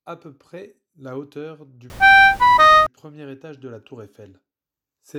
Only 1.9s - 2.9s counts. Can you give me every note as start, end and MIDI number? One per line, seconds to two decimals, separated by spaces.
2.02 2.30 79
2.41 2.59 83
2.59 2.82 75